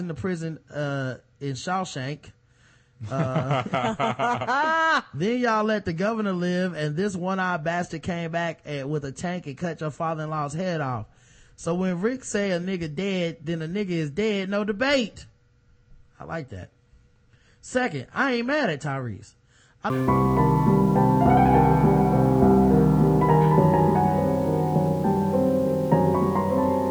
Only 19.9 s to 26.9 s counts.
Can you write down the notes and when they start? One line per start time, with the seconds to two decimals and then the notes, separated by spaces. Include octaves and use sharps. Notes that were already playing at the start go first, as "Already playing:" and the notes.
Already playing: C3 C6 D6
20.07 C2 B5 C#6
20.37 D#3 A5 B5
20.66 G3
20.95 C3 G5 A5
21.21 F5
21.25 C2 F#5
21.37 G5
21.46 G#5
21.54 D#3 G5 A5
21.84 G3
22.13 C3
22.42 C2
22.71 D#3
23.00 G3
23.21 B5
23.29 D#3 G#5 A#5
23.51 A5 B5
23.58 F#2
23.73 G#5 A#5
23.88 G3
23.95 F#5 G#5
24.17 C4
24.46 D#3
24.76 F#2
25.04 G3 G5 A5
25.33 C4
25.63 D#3
25.92 F#2 G#5 A#5
26.14 B5 C#6
26.21 G3
26.35 A#5 C6
26.50 C4
26.58 A5 B5